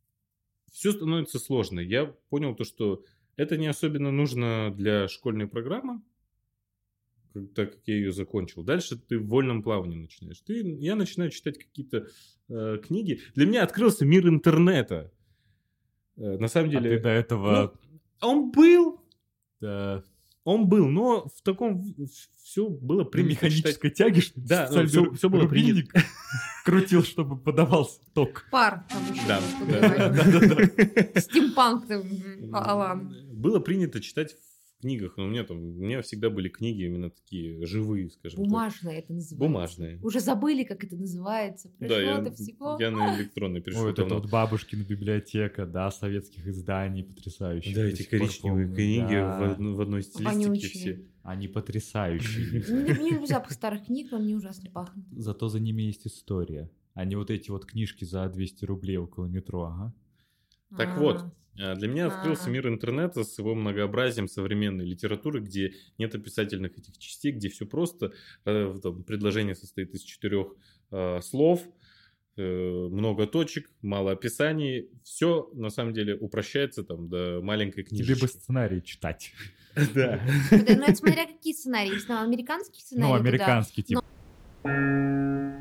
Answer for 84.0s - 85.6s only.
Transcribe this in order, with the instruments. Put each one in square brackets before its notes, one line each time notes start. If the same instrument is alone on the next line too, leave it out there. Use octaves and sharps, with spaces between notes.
[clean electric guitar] C#3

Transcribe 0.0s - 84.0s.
все становится сложно. Я понял то, что это не особенно нужно для школьной программы, так как я ее закончил. Дальше ты в вольном плавании начинаешь. Ты, я начинаю читать какие-то э, книги. Для меня открылся мир интернета. Э, на самом А деле... ты до этого... ну, он был, э, он был, но в таком все было при принято механической тяге, что Да, ну, всё было рубильник крутил, чтобы подавался ток. Пар там еще Да, да, подавать. да. Стимпанк Алан. Было принято читать в книгах, но у меня там, у меня всегда были книги именно такие живые, скажем так. Бумажное это называется. Бумажные. Уже забыли, как это называется. Да, Прошло я, это всего. я на электронный перешел. Ой, вот это вот бабушкина библиотека, да, советских изданий потрясающих. Да, эти коричневые помню, книги да. в, в одной стилистике Вонючие. все. Они потрясающие. Не, не люблю запах старых книг, но они ужасно пахнут. Зато за ними есть история. Не вот эти вот книжки за 200 рублей около метро, ага. Так А, вот, а, Для меня открылся мир интернета с его многообразием современной литературы, где нет описательных этих частей, где все просто. э, там предложение состоит из четырех э, слов, э, много точек, мало описаний. Все на самом деле упрощается там до маленькой книжечки. Либо сценарий читать. Да. Ну, это смотря какие сценарии. Есть ну, американские сценарии. Ну, американский типа.